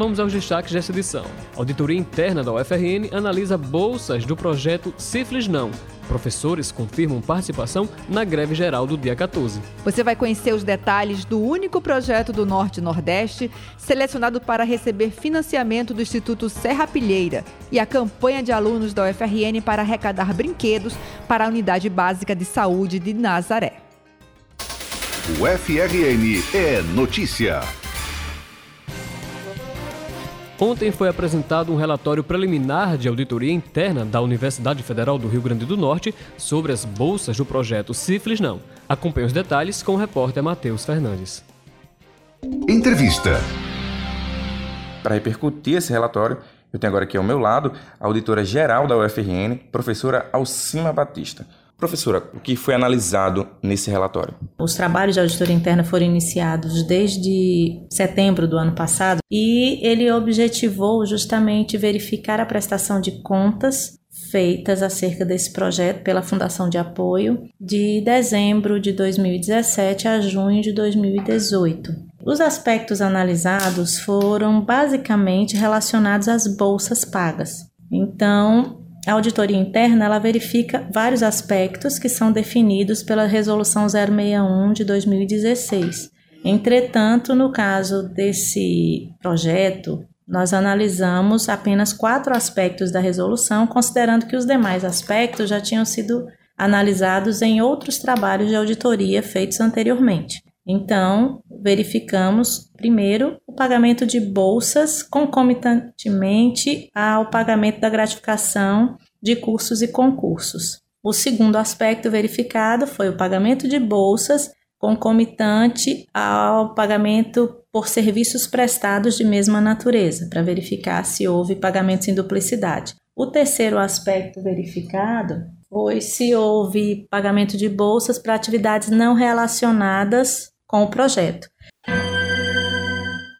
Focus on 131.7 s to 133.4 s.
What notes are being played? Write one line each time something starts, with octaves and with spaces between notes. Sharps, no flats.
F#2 F3 A#3 B3 G6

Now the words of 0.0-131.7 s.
vamos aos destaques dessa edição. A auditoria interna da UFRN analisa bolsas do projeto Cifres Não. Professores confirmam participação na greve geral do dia 14. Você vai conhecer os detalhes do único projeto do Norte Nordeste selecionado para receber financiamento do Instituto Serra Pilheira e a campanha de alunos da UFRN para arrecadar brinquedos para a Unidade Básica de Saúde de Nazaré. O FRN é notícia. Ontem foi apresentado um relatório preliminar de auditoria interna da Universidade Federal do Rio Grande do Norte sobre as bolsas do projeto Cifles Não. Acompanhe os detalhes com o repórter Matheus Fernandes. Entrevista. Para repercutir esse relatório, eu tenho agora aqui ao meu lado a auditora geral da UFRN, professora Alcima Batista. Professora, o que foi analisado nesse relatório? Os trabalhos de auditoria interna foram iniciados desde setembro do ano passado e ele objetivou justamente verificar a prestação de contas feitas acerca desse projeto pela Fundação de Apoio de dezembro de 2017 a junho de 2018. Os aspectos analisados foram basicamente relacionados às bolsas pagas. Então, a auditoria interna ela verifica vários aspectos que são definidos pela Resolução 061 de 2016. Entretanto, no caso desse projeto, nós analisamos apenas quatro aspectos da resolução, considerando que os demais aspectos já tinham sido analisados em outros trabalhos de auditoria feitos anteriormente. Então, verificamos primeiro o pagamento de bolsas concomitantemente ao pagamento da gratificação de cursos e concursos. O segundo aspecto verificado foi o pagamento de bolsas concomitante ao pagamento por serviços prestados de mesma natureza, para verificar se houve pagamentos em duplicidade. O terceiro aspecto verificado foi se houve pagamento de bolsas para atividades não relacionadas com o projeto.